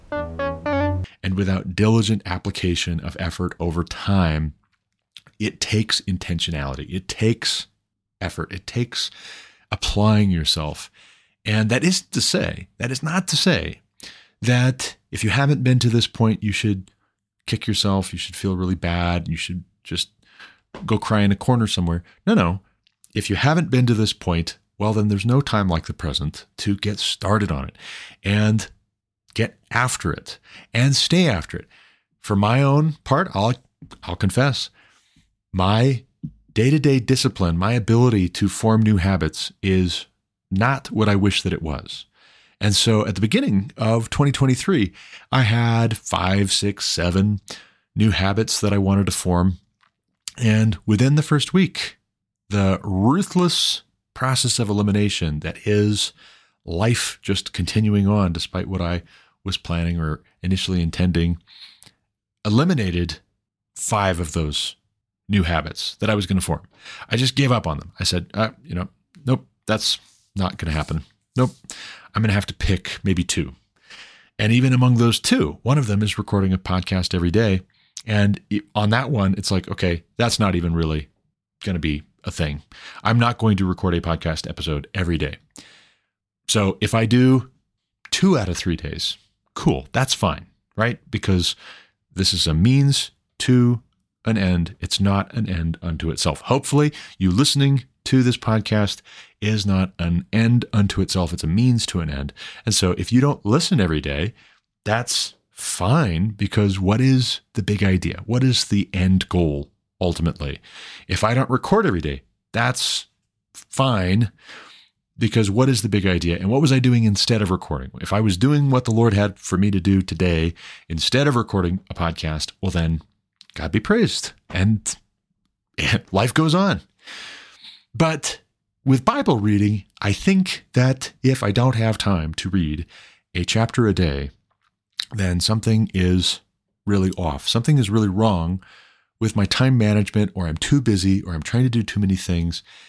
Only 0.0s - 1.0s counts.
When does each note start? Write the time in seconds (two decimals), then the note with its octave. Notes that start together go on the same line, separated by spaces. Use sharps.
0.12 E2 D4
0.39 C#4
0.65 F#2 D4
0.73 C#4
0.80 D4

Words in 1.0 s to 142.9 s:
and without diligent application of effort over time. It takes intentionality. It takes effort. It takes applying yourself. And that is to say, that is not to say that if you haven't been to this point, you should kick yourself, you should feel really bad, you should just go cry in a corner somewhere. No, no. If you haven't been to this point, well, then there's no time like the present to get started on it and get after it and stay after it. For my own part, I'll, I'll confess, my day to day discipline, my ability to form new habits is not what I wish that it was. And so at the beginning of 2023, I had five, six, seven new habits that I wanted to form. And within the first week, the ruthless process of elimination that is life just continuing on despite what I was planning or initially intending eliminated five of those new habits that I was going to form. I just gave up on them. I said, uh, you know, nope, that's not going to happen. Nope, I'm going to have to pick maybe two. And even among those two, one of them is recording a podcast every day. And on that one, it's like, okay, that's not even really going to be a thing. I'm not going to record a podcast episode every day. So if I do two out of three days, cool, that's fine, right? Because this is a means to an end. It's not an end unto itself. Hopefully, you listening to this podcast is not an end unto itself, it's a means to an end. And so if you don't listen every day, that's fine because what is the big idea? What is the end goal ultimately? If I don't record every day, that's fine because what is the big idea and what was I doing instead of recording? If I was doing what the Lord had for me to do today instead of recording a podcast, well, then God be praised. And life goes on. But with Bible reading, I think that if I don't have time to read a chapter a day, then something is really off. Something is really wrong with my time management, or I'm too busy, or I'm trying to do too many things.